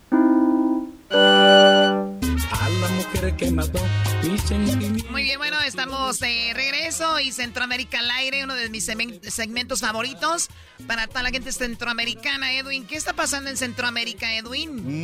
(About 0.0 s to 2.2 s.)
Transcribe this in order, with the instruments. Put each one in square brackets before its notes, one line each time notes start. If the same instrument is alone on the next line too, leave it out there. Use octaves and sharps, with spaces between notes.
[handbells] C4 D#4 E4
[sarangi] G3 [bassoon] D4 [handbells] B4 [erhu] F#6